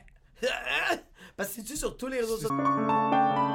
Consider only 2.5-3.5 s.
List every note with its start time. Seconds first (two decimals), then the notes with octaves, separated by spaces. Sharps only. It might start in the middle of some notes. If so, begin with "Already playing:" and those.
Already playing: C#3 C#6
2.59 D4
2.65 C#6
2.77 A3
2.89 A5
2.95 C#3
3.12 D4 G5
3.30 C#3
3.36 B5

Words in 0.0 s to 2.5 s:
Parce que c'est-tu sur tous les réseaux sociaux?